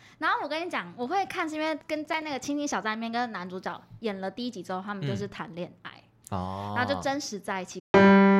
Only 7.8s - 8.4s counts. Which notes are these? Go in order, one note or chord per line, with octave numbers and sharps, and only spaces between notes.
G3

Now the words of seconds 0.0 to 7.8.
然后我跟你讲，我会看是因为跟在那个《青青小站》里面跟男主角演了第一集之后，他们就是谈恋爱，哦、后就真实在一起。